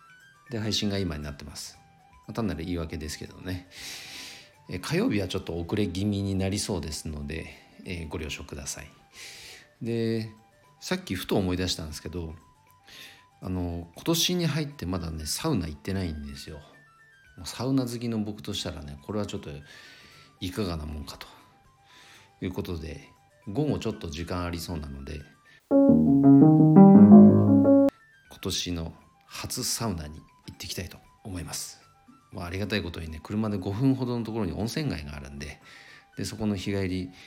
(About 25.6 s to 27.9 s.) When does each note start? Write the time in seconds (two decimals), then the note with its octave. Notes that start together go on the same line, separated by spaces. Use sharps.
25.71 C#4
25.88 D#2
26.06 C#3
26.23 C#3
26.41 D#3
26.59 D#3
26.76 G3
26.95 G#2
27.11 G#1
27.29 G#2
27.47 C#4
27.64 C#4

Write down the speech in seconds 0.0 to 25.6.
で配信が今になってます。単なる言い訳ですけどね。火曜日はちょっと遅れ気味になりそうですので、えー、ご了承ください。でさっきふと思い出したんですけどあの今年に入ってまだねサウナ行ってないんですよ。サウナ好きの僕としたらねこれはちょっといかがなもんかと。いうことで午後ちょっと時間ありそうなので